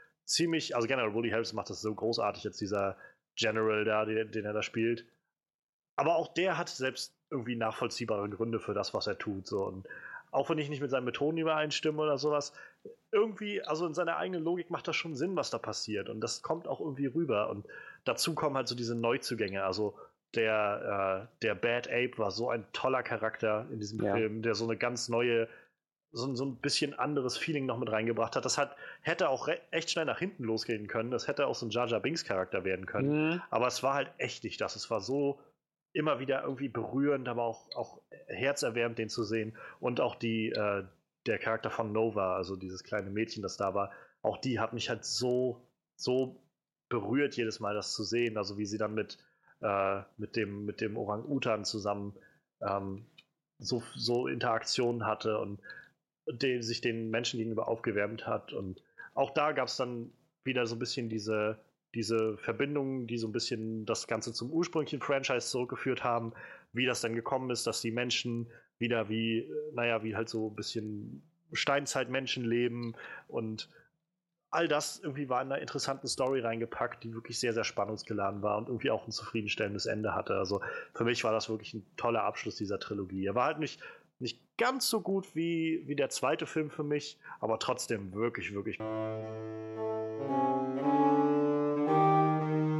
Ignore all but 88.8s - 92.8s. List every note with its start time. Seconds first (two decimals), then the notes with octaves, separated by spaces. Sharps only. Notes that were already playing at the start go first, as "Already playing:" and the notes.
Already playing: A2
89.22 A2
89.76 A3
90.17 C#3
90.29 C3 C#4
90.75 C#3
90.82 D3 C#4
91.76 D3
91.87 D#3 G4
92.40 D#3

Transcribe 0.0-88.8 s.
ziemlich, also generell Woody Harrelson macht das so großartig, jetzt dieser General da, den, den er da spielt. Aber auch der hat selbst irgendwie nachvollziehbare Gründe für das, was er tut. So. Und auch wenn ich nicht mit seinen Methoden übereinstimme oder sowas, irgendwie, also in seiner eigenen Logik macht das schon Sinn, was da passiert. Und das kommt auch irgendwie rüber. Und dazu kommen halt so diese Neuzugänge. Also der, äh, der Bad Ape war so ein toller Charakter in diesem ja. Film, der so eine ganz neue, so, so ein bisschen anderes Feeling noch mit reingebracht hat. Das hat, hätte auch echt schnell nach hinten losgehen können. Das hätte auch so ein Jar Jar Binks Charakter werden können. Mhm. Aber es war halt echt nicht das. Es war so immer wieder irgendwie berührend, aber auch, auch herzerwärmend, den zu sehen. Und auch die, äh, der Charakter von Nova, also dieses kleine Mädchen, das da war, auch die hat mich halt so, so berührt jedes Mal, das zu sehen. Also wie sie dann mit, äh, mit dem, mit dem Orang-Utan zusammen ähm, so, so Interaktionen hatte und den, sich den Menschen gegenüber aufgewärmt hat. Und auch da gab es dann wieder so ein bisschen diese, diese Verbindungen, die so ein bisschen das Ganze zum ursprünglichen Franchise zurückgeführt haben, wie das dann gekommen ist, dass die Menschen wieder wie, naja, wie halt so ein bisschen Steinzeitmenschen leben und all das irgendwie war in einer interessanten Story reingepackt, die wirklich sehr, sehr spannungsgeladen war und irgendwie auch ein zufriedenstellendes Ende hatte. Also für mich war das wirklich ein toller Abschluss dieser Trilogie. Er war halt nicht, nicht ganz so gut wie, wie der zweite Film für mich, aber trotzdem wirklich, wirklich